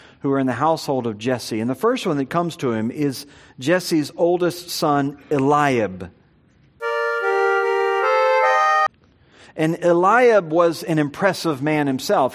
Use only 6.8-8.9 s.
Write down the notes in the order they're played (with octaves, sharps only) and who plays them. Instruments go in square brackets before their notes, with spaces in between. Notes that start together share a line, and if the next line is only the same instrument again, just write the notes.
[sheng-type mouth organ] A#4 D5
G4 A#4
G4 A#4
A4 C5
D#5 G5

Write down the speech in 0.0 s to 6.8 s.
who are in the household of Jesse. And the first one that comes to him is Jesse's oldest son, Eliab.